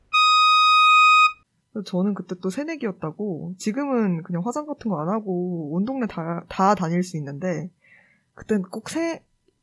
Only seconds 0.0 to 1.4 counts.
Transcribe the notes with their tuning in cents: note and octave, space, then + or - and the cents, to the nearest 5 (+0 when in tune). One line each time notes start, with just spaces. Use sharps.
D#6 +10